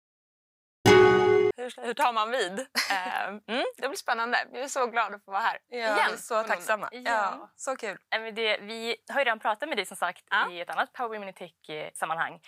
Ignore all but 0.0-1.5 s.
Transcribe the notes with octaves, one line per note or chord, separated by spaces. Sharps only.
F#4 G#4